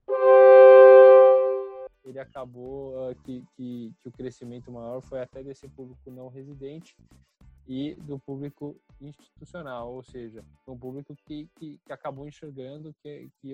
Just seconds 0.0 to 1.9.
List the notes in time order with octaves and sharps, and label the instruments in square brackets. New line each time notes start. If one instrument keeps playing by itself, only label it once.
[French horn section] G4 C5